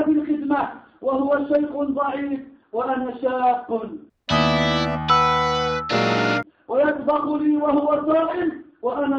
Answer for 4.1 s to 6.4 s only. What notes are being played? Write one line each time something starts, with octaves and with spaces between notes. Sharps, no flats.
D#2 B3 E4 D5 E5 D#6 G7
B4 F#5 E6
A#2 F#3 G#3 D4 D#4 A#4 F5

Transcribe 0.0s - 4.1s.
في الخدمة وهو شيخ ضعيف وأنا شاق.